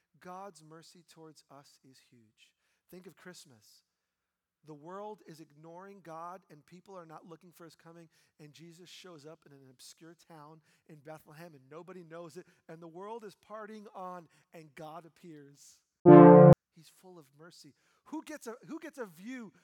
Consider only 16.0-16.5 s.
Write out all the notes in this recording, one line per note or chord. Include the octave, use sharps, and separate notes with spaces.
D3 F3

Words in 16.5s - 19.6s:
He's full of mercy. Who gets, a, who gets a view